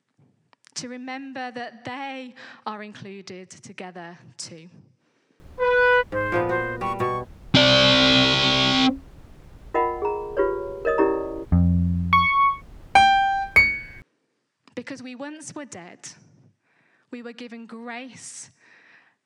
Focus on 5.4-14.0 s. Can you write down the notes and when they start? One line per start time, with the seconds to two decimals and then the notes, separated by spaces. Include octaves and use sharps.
5.60 B4
6.12 G#2 C5
6.32 A#2 F3 B3
6.49 F#4 C5
6.81 G3 C#6
7.00 B2 C#6
7.55 C4 D5
9.74 F4 A#4 D#5 F#5 G5 B5
10.02 G#4 A#5
10.37 F4 G4 B4 C#5
10.85 A#4 C#5 D#5 D#6
10.98 C#4 E4 G4 A#4 D5 A#5
11.52 F2
12.13 C#6
12.95 G5
13.56 C#7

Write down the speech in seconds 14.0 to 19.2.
Because we once were dead, we were given grace